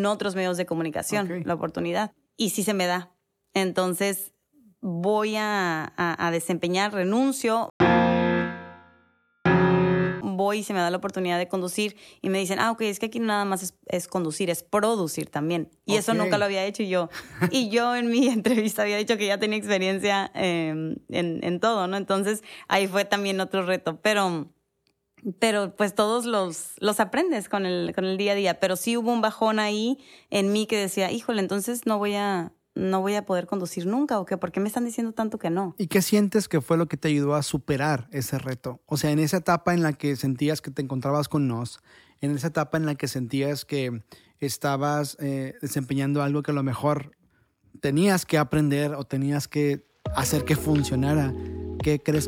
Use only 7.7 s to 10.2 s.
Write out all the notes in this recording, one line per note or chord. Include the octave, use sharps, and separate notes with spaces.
F2 F3 A#3 F4
F2 C#3 F#3